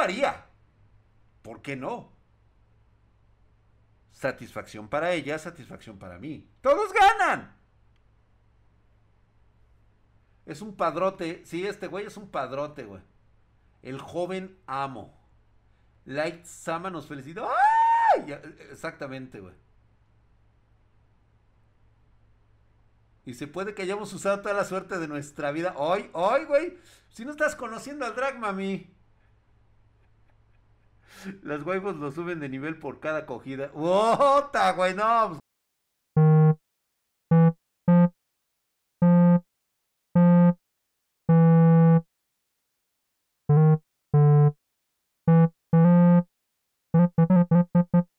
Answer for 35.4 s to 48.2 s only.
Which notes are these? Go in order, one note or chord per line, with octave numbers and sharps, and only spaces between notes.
D#3
E3
F3
F3
F3
E3
D3
D#3
D3
E3
E3
F3
E3
F3
E3
F#3
F3
E3
F3
F3
F3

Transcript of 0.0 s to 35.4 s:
haría. ¿Por qué no? Satisfacción para ella, satisfacción para mí. Todos ganan. Es un padrote. Sí, este güey es un padrote, güey. El joven amo. Light Sama nos felicita. ¡Ay! Exactamente, güey. Y se puede que hayamos usado toda la suerte de nuestra vida. Hoy, hoy, güey. Si no estás conociendo al drag, mami. Las waifus lo suben de nivel por cada cogida. ¡Ota, güey! No, pues